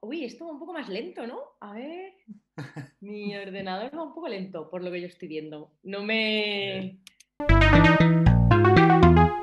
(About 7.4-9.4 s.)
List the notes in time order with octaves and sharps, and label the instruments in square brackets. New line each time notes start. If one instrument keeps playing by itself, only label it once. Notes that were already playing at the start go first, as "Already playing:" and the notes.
Already playing: [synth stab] D4
[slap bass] G1 [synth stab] E4
[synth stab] D#4
[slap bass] E3 [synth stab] D4
[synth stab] D#4
[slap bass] E3
A#1
[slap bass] G#2 [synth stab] F4
[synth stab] F#4
[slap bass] E3 [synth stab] G4
[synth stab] F#4
[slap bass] E2 [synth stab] F4
[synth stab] G#4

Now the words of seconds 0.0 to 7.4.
Uy, esto va un poco más lento, ¿no? A ver. Mi ordenador va un poco lento, por lo que yo estoy viendo. No me.